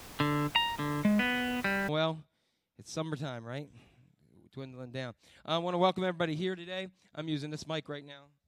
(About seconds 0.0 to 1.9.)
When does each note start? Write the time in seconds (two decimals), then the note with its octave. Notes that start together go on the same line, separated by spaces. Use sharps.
0.20 D3
0.56 A#5
0.79 D3
1.05 G#3
1.19 B3
1.64 G3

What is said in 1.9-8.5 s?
well. It's summertime, right? Dwindling down. I want to welcome everybody here today. I'm using this mic right now,